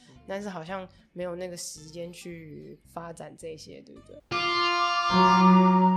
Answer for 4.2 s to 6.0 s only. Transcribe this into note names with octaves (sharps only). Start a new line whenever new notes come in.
F4 D6
F#3 A#5